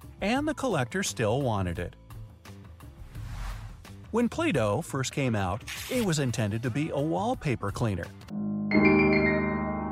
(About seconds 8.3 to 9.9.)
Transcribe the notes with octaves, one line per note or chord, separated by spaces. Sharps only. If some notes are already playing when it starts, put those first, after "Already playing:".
Already playing: G#1 G#2
D#2 D#3 G#3 C7
D7
D7
C7
A#6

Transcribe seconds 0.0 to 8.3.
and the collector still wanted it. When Play Doh first came out, it was intended to be a wallpaper cleaner.